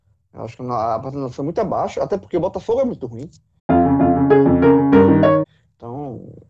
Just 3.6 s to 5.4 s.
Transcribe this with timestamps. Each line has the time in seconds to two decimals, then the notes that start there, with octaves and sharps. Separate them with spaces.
3.69 F2 F4
3.85 C#3
3.99 F2 F4
4.16 C#3
4.30 C#3 G#4
4.46 F2
4.62 C#3 A#4
4.77 C#3
4.92 G2 A#4
5.08 D#3
5.23 C#5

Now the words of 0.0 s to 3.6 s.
Eu acho que a partida foi muito abaixo, até porque o Botafogo é muito ruim.